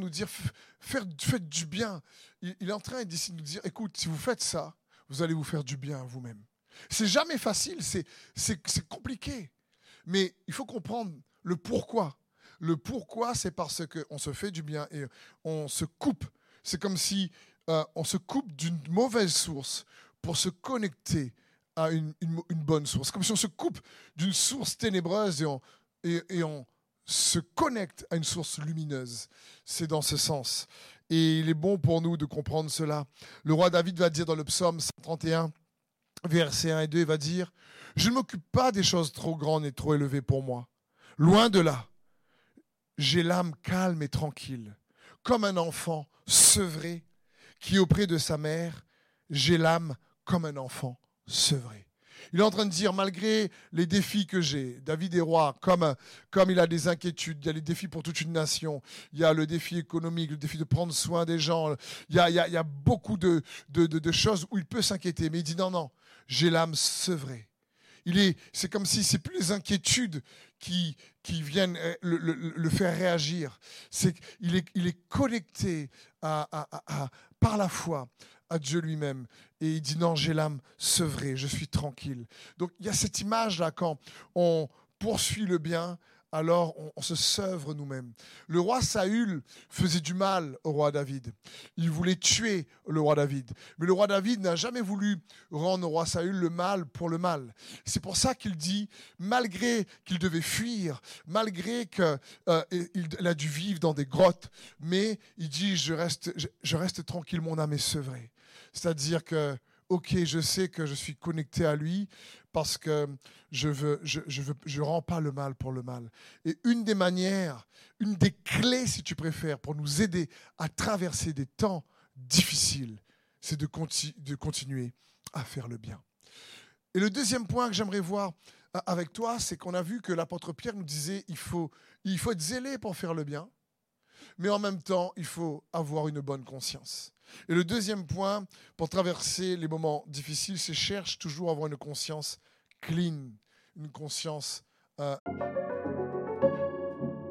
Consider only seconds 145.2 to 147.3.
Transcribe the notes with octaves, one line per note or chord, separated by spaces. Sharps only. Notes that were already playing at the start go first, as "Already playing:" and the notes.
F#2 C#3 G#3 B3 F5
D5
C#5
B4
F#2 C#3 G#3 B3 G#4
F#4
F#4
A4
F2 D3 F#3 A3 C#4 C#5
F2 D3 F#3 A3 C#4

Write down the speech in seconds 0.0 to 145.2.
de nous dire, faites du bien. Il est en train de nous dire, écoute, si vous faites ça, vous allez vous faire du bien à vous-même. C'est jamais facile, c'est compliqué. Mais il faut comprendre le pourquoi. Le pourquoi, c'est parce qu'on se fait du bien et on se coupe. C'est comme si on se coupe d'une mauvaise source pour se connecter à une, bonne source. Comme si on se coupe d'une source ténébreuse et on, et, on se connecte à une source lumineuse. C'est dans ce sens. Et il est bon pour nous de comprendre cela. Le roi David va dire dans le psaume 131, verset 1 et 2, il va dire, je ne m'occupe pas des choses trop grandes et trop élevées pour moi. Loin de là. J'ai l'âme calme et tranquille, comme un enfant sevré qui auprès de sa mère. J'ai l'âme comme un enfant Il est en train de dire, malgré les défis que j'ai, David est roi, comme, comme il a des inquiétudes, il y a les défis pour toute une nation, il y a le défi économique, le défi de prendre soin des gens, il y a, il y a, il y a beaucoup de, de, de, de choses où il peut s'inquiéter, mais il dit non, non, j'ai l'âme sevrée. C'est comme si c'est plus les inquiétudes qui, viennent euh, le, faire réagir. C'est, il est, il est connecté par la foi à Dieu lui-même. Et il dit non, j'ai l'âme sevrée, je suis tranquille. Donc il y a cette image-là quand on poursuit le bien, alors on, se sevre nous-mêmes. Le roi Saül faisait du mal au roi David. Il voulait tuer le roi David. Mais le roi David n'a jamais voulu rendre au roi Saül le mal pour le mal. C'est pour ça qu'il dit, malgré qu'il devait fuir, malgré qu'il euh, a dû vivre dans des grottes, mais il dit, je reste, je reste tranquille, mon âme est sevrée. C'est-à-dire que ok, je sais que je suis connecté à lui parce que je veux, je, je veux, je rends pas le mal pour le mal. Et une des manières, une des clés, si tu préfères, pour nous aider à traverser des temps difficiles, c'est de, de continuer à faire le bien. Et le deuxième point que j'aimerais voir euh, avec toi, c'est qu'on a vu que l'apôtre Pierre nous disait il faut, il faut être zélé pour faire le bien, mais en même temps, il faut avoir une bonne conscience. Et le deuxième point, pour traverser les moments difficiles, c'est cherche toujours à avoir une conscience clean, une conscience euh,